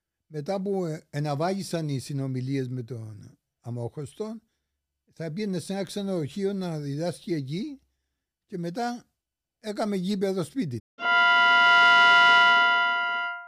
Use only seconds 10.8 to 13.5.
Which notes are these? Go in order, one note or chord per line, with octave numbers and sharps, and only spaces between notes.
F5 B5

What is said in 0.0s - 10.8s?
μετά που ε, εναβάγησαν οι συνομιλίες με τον Αμόχωστο, θα πήγαινε σε ένα ξενοδοχείο να διδάσκει εκεί και μετά έκαμε γήπεδο σπίτι